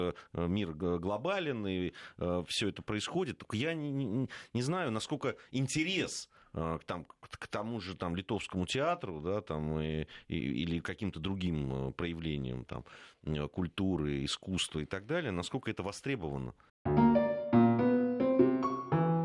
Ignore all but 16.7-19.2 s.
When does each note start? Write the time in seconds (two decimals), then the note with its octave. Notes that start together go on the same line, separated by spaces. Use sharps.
16.85 D2
16.97 A#3
17.15 D5
17.53 A#2
17.79 B3
18.20 C4
18.39 C3
18.63 C#6
18.92 E3